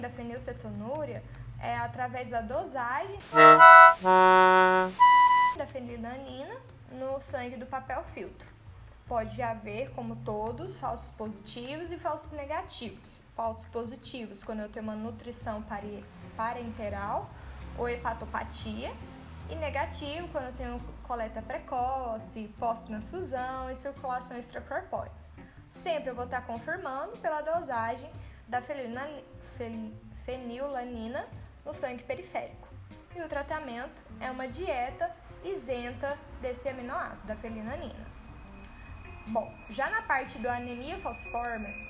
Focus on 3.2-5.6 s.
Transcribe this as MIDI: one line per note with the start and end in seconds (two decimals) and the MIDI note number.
3.35 3.53 51
3.35 3.53 70
3.35 3.53 76
3.58 3.87 76
3.58 3.87 78
3.58 3.87 83
4.03 4.86 54
5.00 5.26 83
5.29 5.48 83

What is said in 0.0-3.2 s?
da fenilcetonúria é, através da dosagem